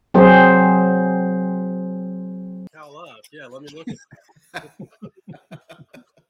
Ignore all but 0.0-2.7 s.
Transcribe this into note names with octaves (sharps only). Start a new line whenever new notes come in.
F#3 C4 G#4 C5